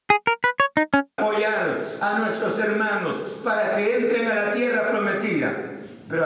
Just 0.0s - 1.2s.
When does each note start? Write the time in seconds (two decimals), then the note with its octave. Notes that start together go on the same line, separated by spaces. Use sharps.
0.10 G#4
0.27 A#4
0.44 B4
0.60 C#5
0.77 D#4
0.94 C#4